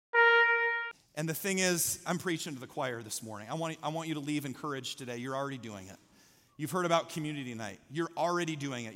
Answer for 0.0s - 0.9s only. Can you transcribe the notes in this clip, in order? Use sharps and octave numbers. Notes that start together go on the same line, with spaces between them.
A#4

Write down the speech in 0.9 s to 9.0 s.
And the thing is, I'm preaching to the choir this morning. I want, I want you to leave encouraged today. You're already doing it. You've heard about community night. You're already doing it.